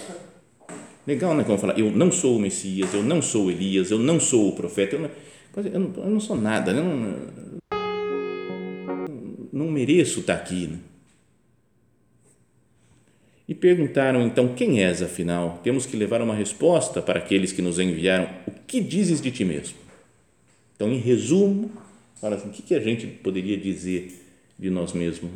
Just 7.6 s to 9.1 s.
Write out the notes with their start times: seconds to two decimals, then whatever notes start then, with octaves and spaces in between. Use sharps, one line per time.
7.72 F#3 G#4
8.10 C#4 F#4 A#4
8.49 F#3
8.88 C#4 F#4 A#4